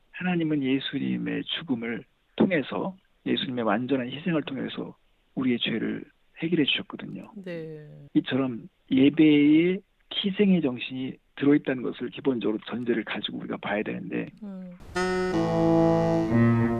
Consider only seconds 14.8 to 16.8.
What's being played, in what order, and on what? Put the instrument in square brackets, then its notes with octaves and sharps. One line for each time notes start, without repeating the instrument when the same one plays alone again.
[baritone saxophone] F#3
[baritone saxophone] A2 [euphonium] E3
[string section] A#2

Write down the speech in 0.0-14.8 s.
하나님은 예수님의 죽음을 통해서 예수님의 완전한 희생을 통해서 우리의 죄를 해결해 주셨거든요. 네. 이처럼 예배에 희생의 정신이 들어있다는 것을 기본적으로 전제를 가지고 우리가 봐야 되는데 음.